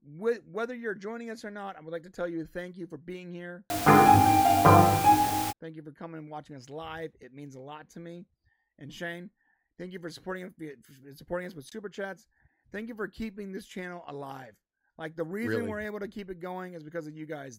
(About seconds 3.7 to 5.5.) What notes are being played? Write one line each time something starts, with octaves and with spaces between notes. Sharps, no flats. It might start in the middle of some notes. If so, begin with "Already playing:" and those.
Already playing: F5
D3 G#3 D4 F4 A#4 G5
G5
G#5
G5
F5
G2 D3 F3 G5
G#5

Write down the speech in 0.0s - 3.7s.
Whether you're joining us or not, I would like to tell you thank you for being here.